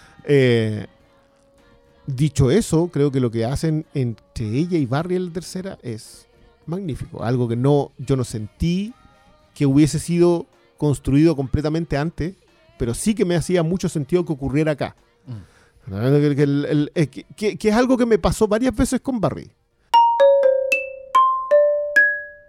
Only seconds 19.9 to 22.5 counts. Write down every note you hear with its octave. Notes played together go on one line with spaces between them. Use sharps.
A#5
C#5
C5
E7
C6
D5
G#6